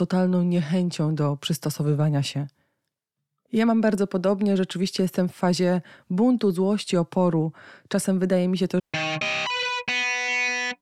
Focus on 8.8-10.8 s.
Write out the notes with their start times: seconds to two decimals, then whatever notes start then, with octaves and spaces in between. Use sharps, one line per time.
8.94 D#3
9.22 G4 D#5
9.47 B4 B5
9.89 B3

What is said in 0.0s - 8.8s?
totalną niechęcią do przystosowywania się. Ja mam bardzo podobnie, rzeczywiście jestem w fazie buntu, złości, oporu. Czasem wydaje mi się to